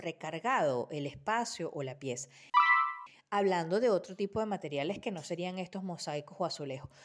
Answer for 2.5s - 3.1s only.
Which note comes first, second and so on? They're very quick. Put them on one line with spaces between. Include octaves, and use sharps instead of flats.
B5 D6 E6 B6 C6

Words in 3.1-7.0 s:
hablando de otro tipo de materiales que no serían estos mosaicos o azulejos.